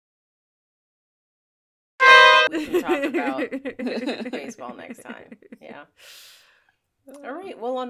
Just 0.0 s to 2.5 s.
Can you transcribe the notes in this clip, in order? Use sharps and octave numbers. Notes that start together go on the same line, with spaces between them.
B4 C5 D#5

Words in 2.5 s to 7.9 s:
We can talk about baseball next time. Yeah. All right. Well, on